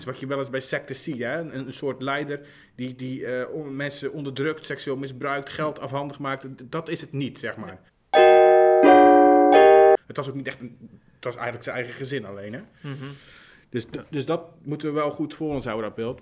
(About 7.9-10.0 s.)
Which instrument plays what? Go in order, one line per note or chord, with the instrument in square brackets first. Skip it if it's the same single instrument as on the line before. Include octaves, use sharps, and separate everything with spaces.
[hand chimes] F#4 A#4 D#5 G5
D4 F4 G#4 C#5 F#5
G4 A#4 D#5 G5